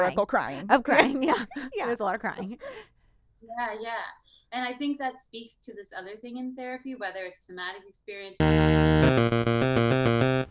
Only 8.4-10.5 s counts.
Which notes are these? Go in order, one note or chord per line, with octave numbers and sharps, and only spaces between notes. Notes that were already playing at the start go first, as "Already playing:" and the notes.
Already playing: D#2 D#3
C3
A#2
A#2
A#2
C3
A#2
C3
A#2
C3